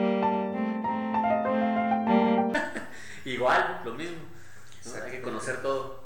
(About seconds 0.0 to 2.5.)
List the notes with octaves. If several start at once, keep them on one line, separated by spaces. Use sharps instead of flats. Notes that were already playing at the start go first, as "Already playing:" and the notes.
Already playing: G3 A#3
A5
A3 C4
A3 C4 A#5
A5
F5
D#5
A3 C4 C5
F5
F5
G5
G3 A#3 A5
A5
G5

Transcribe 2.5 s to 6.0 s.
Igual, lo mismo. ¿no? Hay que conocer todo.